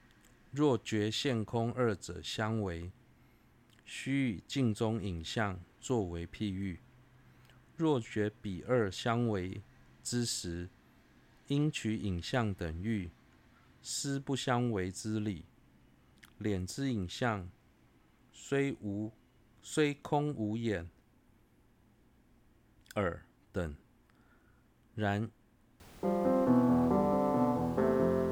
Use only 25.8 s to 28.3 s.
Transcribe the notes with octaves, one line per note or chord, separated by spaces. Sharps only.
F3 G3
C4
B2 E3
E2
D3 G3
C4
B2
E2
C3 A3
F2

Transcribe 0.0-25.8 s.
若觉现空二者相违，须以镜中影像作为譬喻。若觉彼二相违之时，应取影像等喻，思不相违之理。脸之影像虽无虽空无眼、耳等，然